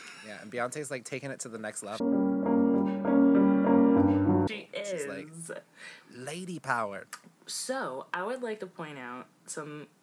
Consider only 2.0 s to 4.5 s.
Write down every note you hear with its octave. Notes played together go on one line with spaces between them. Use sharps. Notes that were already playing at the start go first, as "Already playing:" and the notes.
Already playing: G3 A#3 C#4
G3
A#3 C#4
G3
A#3 C#4
G3
A#3 C#4
G2
D#3 F#3